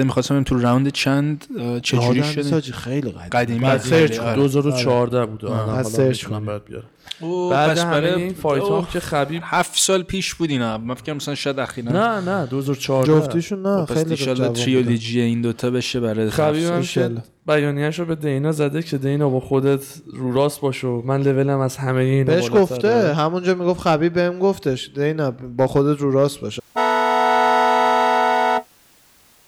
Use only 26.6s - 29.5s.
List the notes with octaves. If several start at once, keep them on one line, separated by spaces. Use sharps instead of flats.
B3 A4 E5 F#5 A#5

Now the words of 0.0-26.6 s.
می‌خواستم ببینم تو round چند چجوری شده؟ خیلی قدیم قدیمی. بعد هست. search آره. کن. 2014 بود آره. از حالا search کنی. برات بیارم. بعد برای این fight هم که خبیب هفت سال پیش بود اینا. من فکرم مثلا شاید اخیرا. نه نه 2014 جفتیشون نه پس خیلی بودن. تریولوژی این دوتا بشه برای خبیب هم. بیانیه‌شو به دینا زده که دینا با خودت رو راست باشو من لولم از همه اینا بهش. گفته همونجا می‌گفت خبیب بهم گفتش دینا با خودت رو راست باش.